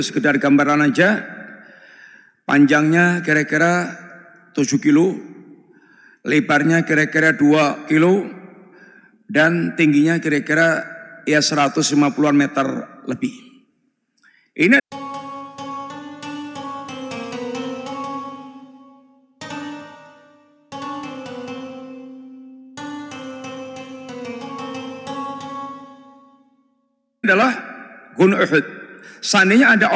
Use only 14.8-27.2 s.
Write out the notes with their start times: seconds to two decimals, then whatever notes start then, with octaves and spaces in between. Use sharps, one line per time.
14.92 C#4
15.14 C#4
15.58 C#4
15.90 D4
16.22 D4
16.55 C#4
16.88 C4
17.11 A#3
17.32 B3
17.55 C4
17.86 C#4
18.04 C#4
19.41 D#4
19.50 D4
20.72 C#4
20.82 D4
21.03 C4
21.26 B3
21.48 C4
22.77 D4
23.11 C4
23.44 C4
23.76 C4
24.09 B3
24.25 A#3
24.41 C#4
24.58 C4
24.74 C4
25.07 C#4
25.40 C#4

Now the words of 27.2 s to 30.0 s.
adalah Gunung Uhud. Seandainya ada